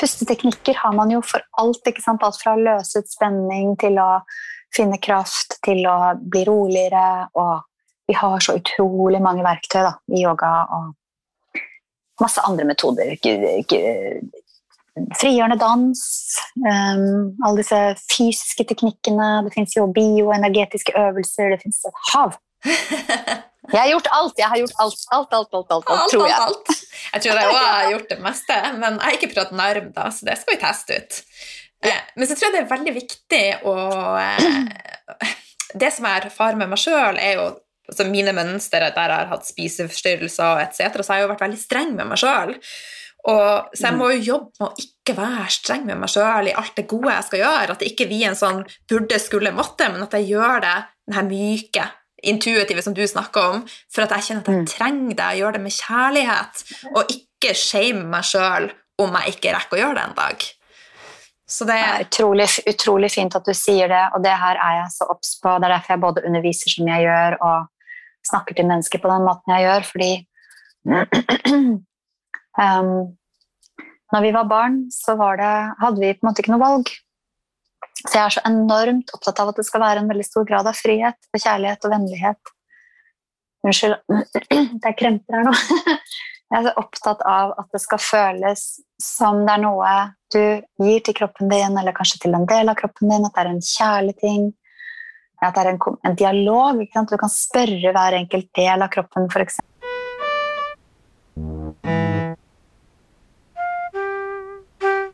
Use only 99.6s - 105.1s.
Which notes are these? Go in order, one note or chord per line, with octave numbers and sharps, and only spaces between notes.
B4
D5
D#2
G#2 E3
F5
G4
G4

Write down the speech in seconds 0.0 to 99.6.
Pusteteknikker har man jo for alt. ikke sant? Alt fra å løse ut spenning til å finne kraft, til å bli roligere. Og vi har så utrolig mange verktøy da, i yoga og masse andre metoder. Frigjørende dans, um, alle disse fysiske teknikkene. Det fins jo bioenergetiske øvelser. Det fins et hav. Jeg har gjort alt. Jeg har gjort alt, alt, alt, alt, alt, alt tror jeg. Alt, alt. Jeg tror jeg også har gjort det meste, men jeg har ikke prøvd narm, da, så det skal vi teste ut. Eh, men så tror jeg det er veldig viktig å eh, Det som jeg erfarer med meg sjøl, er jo altså mine mønstre der jeg har hatt spiseforstyrrelser etc., så har jeg jo vært veldig streng med meg sjøl. Så jeg må jo jobbe med å ikke være streng med meg sjøl i alt det gode jeg skal gjøre. At det ikke blir en sånn burde, skulle, måtte, men at jeg gjør det den her myke intuitive som du snakker om, for at jeg kjenner at jeg mm. trenger det, jeg gjør det med kjærlighet, og ikke shame meg sjøl om jeg ikke rekker å gjøre det en dag. Så det er utrolig, utrolig, fint at du sier det, og det her er jeg så obs på. Det er derfor jeg både underviser som jeg gjør, og snakker til mennesker på den måten jeg gjør, fordi um, når vi var barn, så var det, hadde vi på en måte ikke noe valg. Så jeg er så enormt opptatt av at det skal være en veldig stor grad av frihet og kjærlighet og vennlighet. Unnskyld, det er kremter her nå. Jeg er så opptatt av at det skal føles som det er noe du gir til kroppen din, eller kanskje til en del av kroppen din, at det er en kjærlig ting. At det er en, en dialog. Du kan spørre hver enkelt del av kroppen, f.eks.